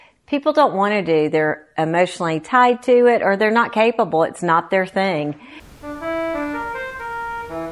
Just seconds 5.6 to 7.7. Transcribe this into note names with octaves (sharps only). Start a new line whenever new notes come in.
D4
E4
D4
A#4
C5
A#4
E3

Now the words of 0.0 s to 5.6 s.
people don't want to do. They're emotionally tied to it or they're not capable. It's not their thing.